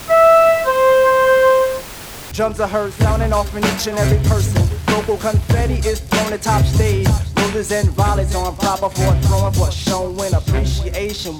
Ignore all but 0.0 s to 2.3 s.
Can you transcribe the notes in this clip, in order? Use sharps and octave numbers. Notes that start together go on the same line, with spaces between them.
E5
C5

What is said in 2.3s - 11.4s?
Drums are heard sounding off in each and every person. Vocal confetti is thrown at top stage. Roses and violets on proper for throwing for showing appreciation.